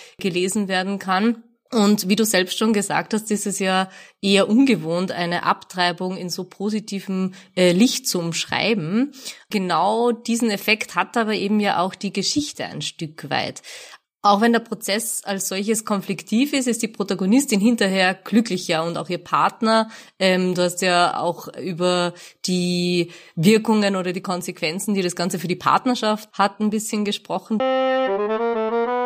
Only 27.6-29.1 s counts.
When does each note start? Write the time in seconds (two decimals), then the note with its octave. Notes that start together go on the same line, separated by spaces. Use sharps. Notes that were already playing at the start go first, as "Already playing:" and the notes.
Already playing: C4
28.07 G3
28.18 G#3
28.28 A3
28.38 A#3
28.54 A3
28.70 A#3
28.86 B3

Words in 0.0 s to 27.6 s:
gelesen werden kann. Und wie du selbst schon gesagt hast, ist es ja eher ungewohnt, eine Abtreibung in so positivem äh, Licht zu umschreiben. Genau diesen Effekt hat aber eben ja auch die Geschichte ein Stück weit. Auch wenn der Prozess als solches konfliktiv ist, ist die Protagonistin hinterher glücklicher und auch ihr Partner. Ähm, du hast ja auch über die Wirkungen oder die Konsequenzen, die das Ganze für die Partnerschaft hat, ein bisschen gesprochen